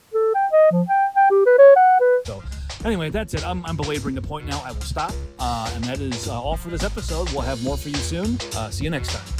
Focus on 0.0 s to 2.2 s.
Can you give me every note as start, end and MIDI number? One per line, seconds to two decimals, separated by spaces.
0.14 0.31 69
0.35 0.47 79
0.52 0.69 75
0.71 0.82 53
0.89 1.06 79
1.16 1.26 79
1.30 1.46 67
1.46 1.56 71
1.58 1.71 73
1.76 1.98 78
2.00 2.17 71